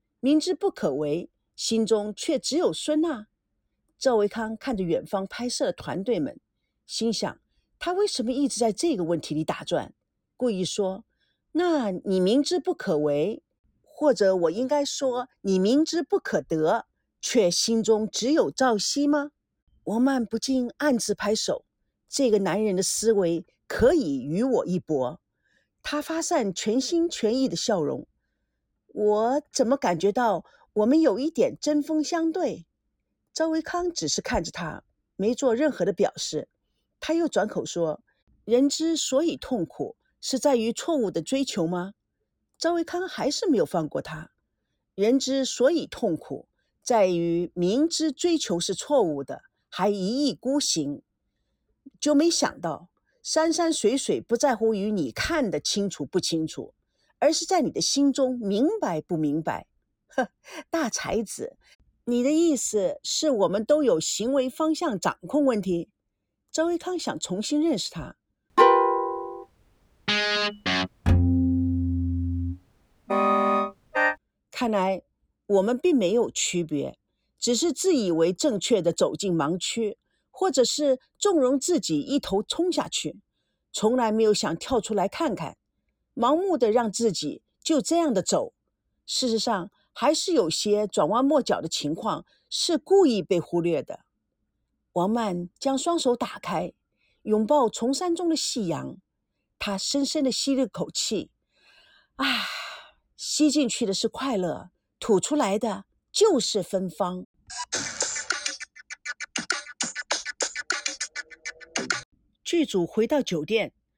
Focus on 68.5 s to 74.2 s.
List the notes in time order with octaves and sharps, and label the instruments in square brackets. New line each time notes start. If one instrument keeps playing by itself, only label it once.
[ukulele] F4 G4 A#4 B4
[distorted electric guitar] G#3
F#2
[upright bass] F2 C4
[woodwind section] G3 G#3 B3 C#6 D#6
D4 C5 D#5 G5 A5 A#5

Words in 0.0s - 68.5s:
明知不可为，心中却只有孙娜。”赵维康看着远方拍摄的团队们，心想：他为什么一直在这个问题里打转？故意说：“那你明知不可为，或者我应该说，你明知不可得，却心中只有赵熙吗？”王曼不禁暗自拍手：这个男人的思维可以与我一搏。他发散全心全意的笑容，我怎么感觉到我们有一点针锋相对？赵维康只是看着他，没做任何的表示。他又转口说：“人之所以痛苦，是在于错误的追求吗？”赵维康还是没有放过他。人之所以痛苦，在于明知追求是错误的，还一意孤行，就没想到。山山水水不在乎于你看得清楚不清楚，而是在你的心中明白不明白。呵，大才子，你的意思是我们都有行为方向掌控问题？周维康想重新认识他，